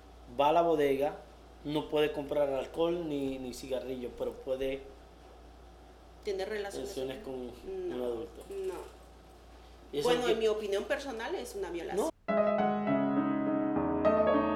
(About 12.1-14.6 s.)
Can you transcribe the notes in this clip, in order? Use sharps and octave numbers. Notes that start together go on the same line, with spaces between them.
G#3 E5
D#5
E5
G#3 F#5
C#3 E5
D#4
D#4
E2
A3 D#5
D#5
C#5
D#4